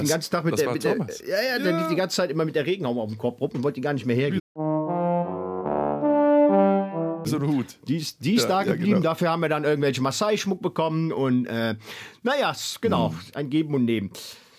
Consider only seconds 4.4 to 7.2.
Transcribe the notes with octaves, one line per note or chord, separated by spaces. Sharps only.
D#3
F3
F#2
D2
D4
G3
E3